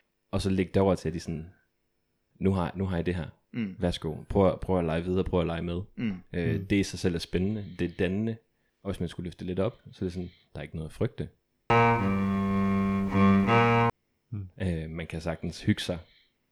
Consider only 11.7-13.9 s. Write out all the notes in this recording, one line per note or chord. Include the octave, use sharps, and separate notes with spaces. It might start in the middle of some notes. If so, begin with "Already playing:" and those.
Already playing: A#2
G2
G2
A#2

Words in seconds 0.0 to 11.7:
Og så lægge det over til, at de sådan, nu har, nu har jeg det her. Mm. Værsgo. Prøv, at- prøv at lege videre, prøv at lege med. Mm. Øh, det i sig selv er spændende, det er dannende. Og hvis man skulle løfte det lidt op, så er det sådan, der er ikke noget at frygte.